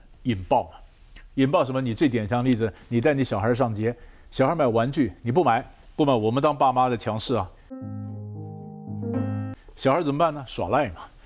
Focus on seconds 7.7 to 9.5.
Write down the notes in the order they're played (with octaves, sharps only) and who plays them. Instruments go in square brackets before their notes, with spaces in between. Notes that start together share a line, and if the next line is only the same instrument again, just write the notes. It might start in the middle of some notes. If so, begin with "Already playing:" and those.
Already playing: [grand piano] C4
G#2
G#3
D#3
G#3
G#2
A#3
G#2 C4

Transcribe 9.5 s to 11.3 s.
小孩怎么办呢？耍赖嘛，